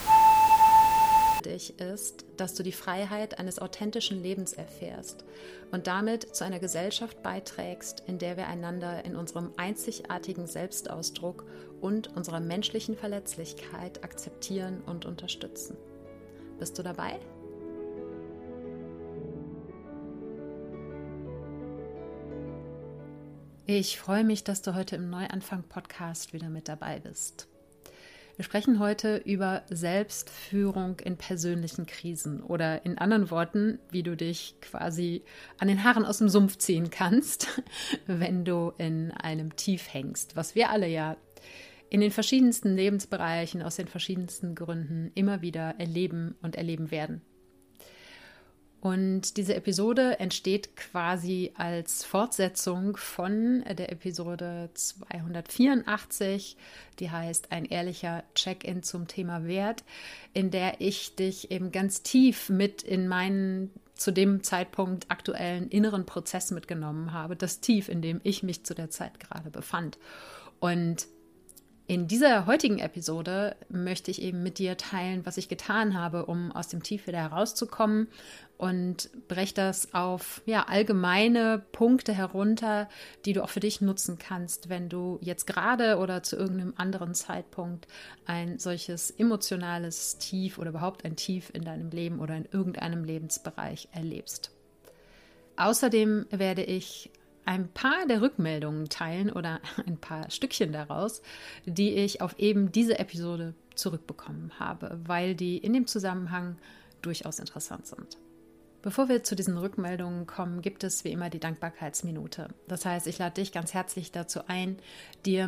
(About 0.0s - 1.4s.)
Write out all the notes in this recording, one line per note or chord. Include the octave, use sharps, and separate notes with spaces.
A5
A5
A5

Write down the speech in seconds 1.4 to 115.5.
dich ist, dass du die Freiheit eines authentischen Lebens erfährst und damit zu einer Gesellschaft beiträgst, in der wir einander in unserem einzigartigen Selbstausdruck und unserer menschlichen Verletzlichkeit akzeptieren und unterstützen. Bist du dabei? Ich freue mich, dass du heute im Neuanfang-Podcast wieder mit dabei bist. Wir sprechen heute über Selbstführung in persönlichen Krisen oder in anderen Worten, wie du dich quasi an den Haaren aus dem Sumpf ziehen kannst, wenn du in einem Tief hängst, was wir alle ja in den verschiedensten Lebensbereichen aus den verschiedensten Gründen immer wieder erleben und erleben werden. Und diese Episode entsteht quasi als Fortsetzung von der Episode 284, die heißt Ein ehrlicher Check-in zum Thema Wert, in der ich dich eben ganz tief mit in meinen zu dem Zeitpunkt aktuellen inneren Prozess mitgenommen habe, das Tief, in dem ich mich zu der Zeit gerade befand. Und in dieser heutigen Episode möchte ich eben mit dir teilen, was ich getan habe, um aus dem Tief wieder herauszukommen und breche das auf ja, allgemeine Punkte herunter, die du auch für dich nutzen kannst, wenn du jetzt gerade oder zu irgendeinem anderen Zeitpunkt ein solches emotionales Tief oder überhaupt ein Tief in deinem Leben oder in irgendeinem Lebensbereich erlebst. Außerdem werde ich ein paar der Rückmeldungen teilen oder ein paar Stückchen daraus, die ich auf eben diese Episode zurückbekommen habe, weil die in dem Zusammenhang durchaus interessant sind. Bevor wir zu diesen Rückmeldungen kommen, gibt es wie immer die Dankbarkeitsminute. Das heißt, ich lade dich ganz herzlich dazu ein, dir